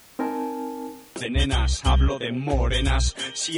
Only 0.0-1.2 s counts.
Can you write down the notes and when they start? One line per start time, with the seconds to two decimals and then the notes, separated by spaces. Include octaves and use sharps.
0.19 C4 D#4 A#4 G#5 A5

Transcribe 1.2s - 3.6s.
de nenas, hablo de morenas. Si